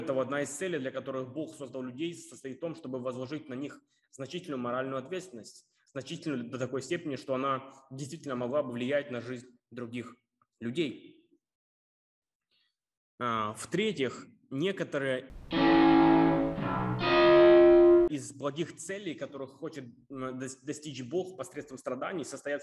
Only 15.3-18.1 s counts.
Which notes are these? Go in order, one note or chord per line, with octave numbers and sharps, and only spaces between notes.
E3 C#4
B1 G2
F4 D#5